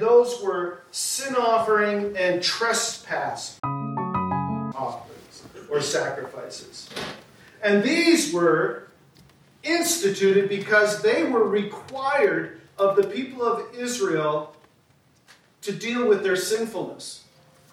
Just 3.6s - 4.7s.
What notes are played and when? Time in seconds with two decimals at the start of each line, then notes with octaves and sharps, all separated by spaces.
3.63 C#3 B5 D#6
3.80 A3
3.97 F#3 A5 C#6
4.14 F#2 B5 D#6
4.31 C#3 G#5 B5
4.48 A3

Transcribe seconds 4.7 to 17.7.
offerings or sacrifices. And these were instituted because they were required of the people of Israel to deal with their sinfulness,